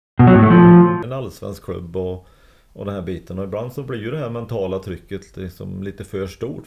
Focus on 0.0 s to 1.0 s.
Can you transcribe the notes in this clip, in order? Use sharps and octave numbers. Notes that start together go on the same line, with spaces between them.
B2
F#3
A2
A3
F3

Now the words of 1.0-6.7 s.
en allsvensk klubb och, och den här biten. Och ibland så blir ju det här mentala trycket liksom lite för stort.